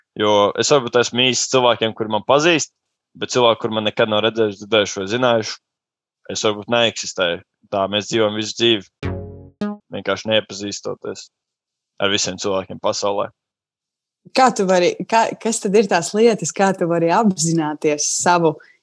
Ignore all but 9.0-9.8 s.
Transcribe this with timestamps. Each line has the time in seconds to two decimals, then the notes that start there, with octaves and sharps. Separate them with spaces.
9.03 A1 F#2 C#3
9.61 G#3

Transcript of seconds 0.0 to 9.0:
Jo es varbūt esmu īsts cilvēkiem, kuriem man pazīst, bet cilvēki, kur man nekad nav redzējuši, dzirdējuši vai zinājuši, es varbūt neeksistēju. Tā mēs dzīvojam visu dzīvi,